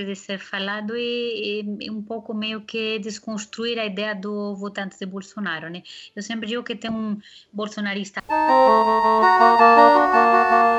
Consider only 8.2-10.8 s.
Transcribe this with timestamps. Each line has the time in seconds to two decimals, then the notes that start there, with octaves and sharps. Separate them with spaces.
8.30 D#4 A5
8.48 C4 A#5
8.66 A3
8.86 A3
9.03 A3
9.22 F#4 A#5
9.40 A#3 A#5
9.59 A#3 A5
9.76 D4 A#5
9.95 F#4
10.13 A#3 A5
10.32 F#4
10.51 A#3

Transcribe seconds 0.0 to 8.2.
de ser falado é, é, um pouco meio que desconstruir a ideia do votante de Bolsonaro, né? Eu sempre digo que tem um bolsonarista